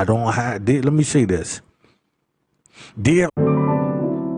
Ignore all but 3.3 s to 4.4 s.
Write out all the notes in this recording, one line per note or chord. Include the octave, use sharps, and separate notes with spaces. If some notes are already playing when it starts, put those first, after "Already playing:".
D3 F#3 A3 C4
D6
B5
C3 F#3 B3 D4 A5
F#3 C4 E4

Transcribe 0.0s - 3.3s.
don't have. Let me say this there